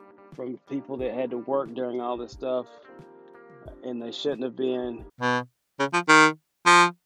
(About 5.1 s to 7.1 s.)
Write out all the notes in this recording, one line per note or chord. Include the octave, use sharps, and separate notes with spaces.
B2
C#3
F3
D#3
F3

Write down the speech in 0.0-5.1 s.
from people that had to work during all this stuff and they shouldn't have been.